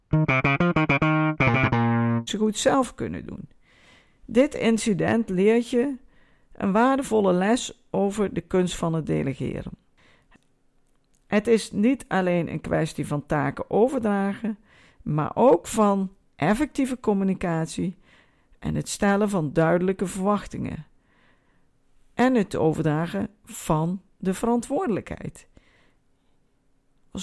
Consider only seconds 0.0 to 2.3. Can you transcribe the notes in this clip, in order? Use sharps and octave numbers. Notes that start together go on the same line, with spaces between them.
D#3
C3
C#3
F3
D#3
C#3
D#3
C3
A#2
C3
G#2
A#2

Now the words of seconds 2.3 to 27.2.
zo goed zelf kunnen doen. Dit incident leert je een waardevolle les over de kunst van het delegeren. Het is niet alleen een kwestie van taken overdragen, maar ook van effectieve communicatie en het stellen van duidelijke verwachtingen. En het overdragen van de verantwoordelijkheid. Als